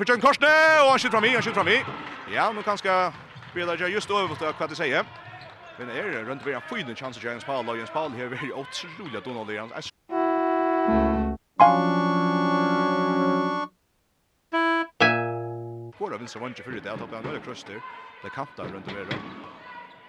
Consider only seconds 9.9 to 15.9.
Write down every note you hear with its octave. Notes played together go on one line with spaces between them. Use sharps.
E4 F#4
C#2 A3
F3 F#3 C#4 D4 F5 G#5 C6 C#6
E4
A#2 E5 G#5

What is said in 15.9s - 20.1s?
skårer vinst og vant ikke det, at han veldig krøster. Det kanter rundt vera.